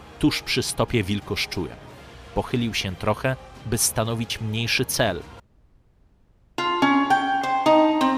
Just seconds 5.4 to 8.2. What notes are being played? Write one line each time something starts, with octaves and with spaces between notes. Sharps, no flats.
F4
C#4
G5
C5
D#4
C4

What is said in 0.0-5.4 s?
tuż przy stopie wilkoszczuja. Pochylił się trochę, by stanowić mniejszy cel